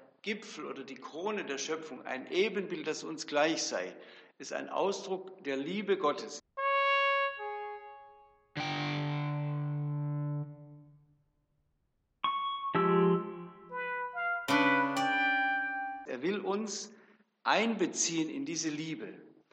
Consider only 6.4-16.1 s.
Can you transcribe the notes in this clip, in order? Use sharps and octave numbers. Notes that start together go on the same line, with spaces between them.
C#5
G#4
D3 G5
C#6
F3 G#3 G4 E6
B4
F5
C#3 D4 B4
D5 G5